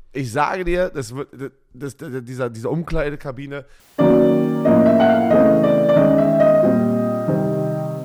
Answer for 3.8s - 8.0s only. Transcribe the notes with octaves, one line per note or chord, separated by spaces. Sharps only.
D#3 F#3 A#3 C#4 D5
A2 F3 A#3 C#4 D#5
E5
F#5
F5
C#3 E3 A3 C4 D#5
D5
D5
D#3 G#3 C#4 D#5
E5
D#5
A#2 G3 C4
C3 D#3 G3 C4